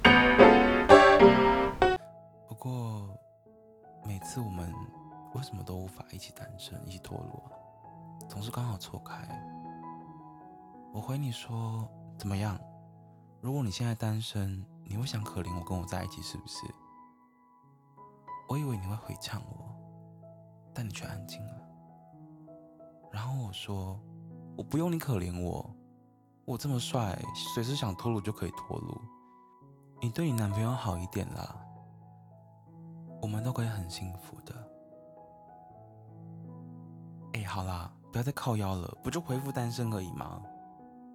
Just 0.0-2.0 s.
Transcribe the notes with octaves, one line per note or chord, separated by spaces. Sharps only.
A1 B3 G6 C#7 F7
G#3 B3 C#4 F4 F#4 A4
D4 G4 C#5 E5
C3 G3 A#3
F#4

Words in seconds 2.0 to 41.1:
不过每次我们为什么都无法一起单身，一起堕落，总是刚好错开。我回你说：“怎么样？如果你现在单身，你会想可怜我跟我在一起是不是？”我以为你会回呛我，但你却安静了。然后我说：“我不用你可怜我，我这么帅，随时想脱路就可以脱路。你对你男朋友好一点啦，我们都可以很幸福的。”哎，好啦，不要再靠腰了，不就恢复单身而已吗？